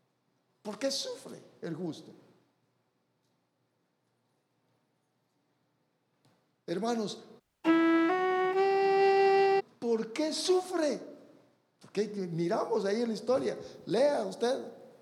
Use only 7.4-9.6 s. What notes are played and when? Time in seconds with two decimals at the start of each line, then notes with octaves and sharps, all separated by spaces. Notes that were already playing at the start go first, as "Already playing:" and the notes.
7.65 E4
8.09 F#4
8.55 G4